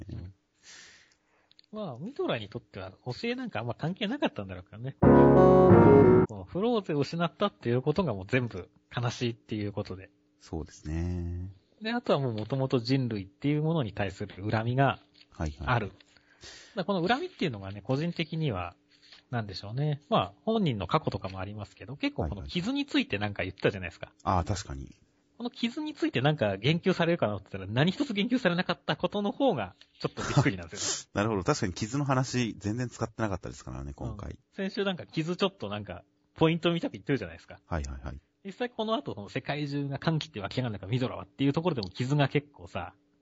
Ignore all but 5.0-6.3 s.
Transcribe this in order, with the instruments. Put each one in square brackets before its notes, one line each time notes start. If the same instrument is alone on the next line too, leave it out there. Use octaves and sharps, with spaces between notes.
[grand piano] C#2 C#3 G#3 B3 [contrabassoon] F3
[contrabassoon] F#3
[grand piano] A#1 G#2 D#3 A#3 [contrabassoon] F3
[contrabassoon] C#3
B2